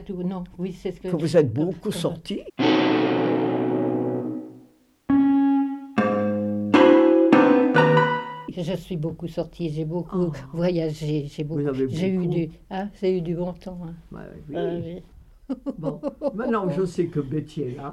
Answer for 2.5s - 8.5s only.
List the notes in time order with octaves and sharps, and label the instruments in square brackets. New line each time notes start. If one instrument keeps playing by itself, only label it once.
[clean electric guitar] B2 C4 C#4 D#4 F#4 A4
[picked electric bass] C#4
[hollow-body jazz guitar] G#2
D4 E4 F#4 C5 G#5 B5
B3 C4 D4 D#4
D#2 B4 A#5
B5